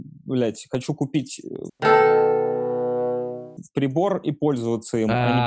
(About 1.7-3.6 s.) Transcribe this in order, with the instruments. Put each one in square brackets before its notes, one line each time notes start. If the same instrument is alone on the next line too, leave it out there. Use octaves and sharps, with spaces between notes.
[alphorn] B2 [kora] D#3 A4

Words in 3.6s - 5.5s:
прибор и пользоваться им, а, А.